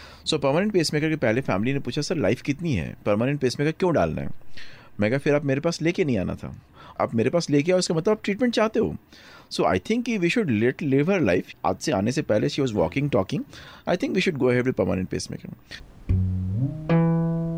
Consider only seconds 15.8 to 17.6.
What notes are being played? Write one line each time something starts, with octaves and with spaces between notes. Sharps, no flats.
F#2
D#3
E3